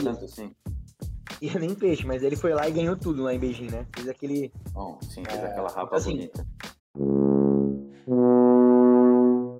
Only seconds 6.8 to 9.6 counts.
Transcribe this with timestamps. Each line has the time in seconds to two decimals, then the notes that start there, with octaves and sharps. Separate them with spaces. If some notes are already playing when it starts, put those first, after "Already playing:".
6.97 C#2
8.09 B2